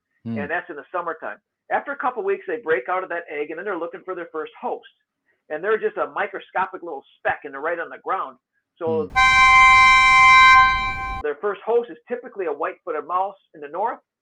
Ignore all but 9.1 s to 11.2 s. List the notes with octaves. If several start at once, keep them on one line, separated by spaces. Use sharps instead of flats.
G5 C6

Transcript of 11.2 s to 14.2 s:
their first host is typically a white-footed mouse in the north,